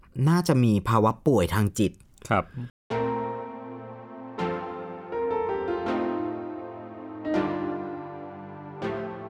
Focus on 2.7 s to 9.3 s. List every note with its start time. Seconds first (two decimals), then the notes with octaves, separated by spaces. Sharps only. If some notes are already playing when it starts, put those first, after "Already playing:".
2.90 A#2 A3 C4 A#4
4.38 G2 F3 C4 F4 A4
5.12 A#4
5.31 A4
5.49 G4
5.68 F4
5.86 A2 A3 C4 D#4 F4
7.25 D#4
7.34 G2 D3 G3 D4 F4
8.82 A2 F3 A3 G4